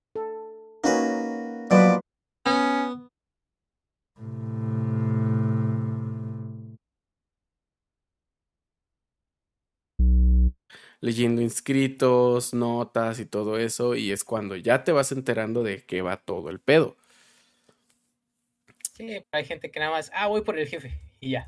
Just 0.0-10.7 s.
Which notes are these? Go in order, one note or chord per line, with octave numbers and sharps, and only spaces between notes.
A4
A#3 C#4 D#4 F#4 B4
B2 F3 F#3 A#3 F4 B4 D5
B3 C#4
A2 C3
B1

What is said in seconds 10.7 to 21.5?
leyendo inscritos, notas y todo eso. Y es cuando ya te vas enterando de qué va todo el pedo. Sí, hay gente que nada más, ah, voy por el jefe y ya.